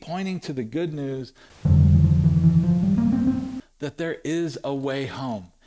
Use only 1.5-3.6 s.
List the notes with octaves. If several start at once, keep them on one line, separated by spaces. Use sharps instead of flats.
F1 F2 D3 G3
G3
E3
F3
E3
E3
F3
G3
A#3
C4
C4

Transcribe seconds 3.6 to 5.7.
that there is a way home.